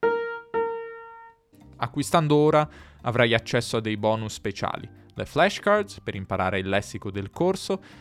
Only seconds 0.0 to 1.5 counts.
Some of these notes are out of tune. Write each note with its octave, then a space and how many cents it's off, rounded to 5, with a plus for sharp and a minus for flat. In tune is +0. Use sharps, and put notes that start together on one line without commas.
A#4 -5
A#4 -30